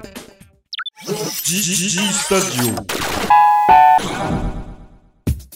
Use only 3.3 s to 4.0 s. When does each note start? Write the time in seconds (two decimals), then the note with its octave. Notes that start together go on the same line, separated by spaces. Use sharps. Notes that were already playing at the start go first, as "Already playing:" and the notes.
Already playing: G#5 B5
3.69 F#5 A5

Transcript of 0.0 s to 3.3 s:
G, G スタジ